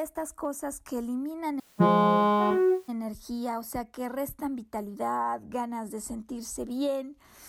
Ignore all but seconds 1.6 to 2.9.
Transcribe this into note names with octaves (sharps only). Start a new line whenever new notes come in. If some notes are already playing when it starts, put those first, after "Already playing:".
F3 G#3
F#4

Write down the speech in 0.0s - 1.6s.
estas cosas que eliminan